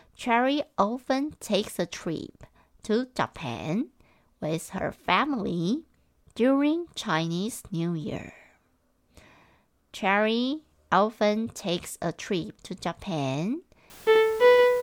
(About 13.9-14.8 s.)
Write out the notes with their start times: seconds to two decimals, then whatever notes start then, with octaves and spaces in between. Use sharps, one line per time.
14.07 A4
14.41 B4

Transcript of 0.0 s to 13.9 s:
Cherry often takes a trip to Japan with her family during Chinese New Year. Cherry often takes a trip to Japan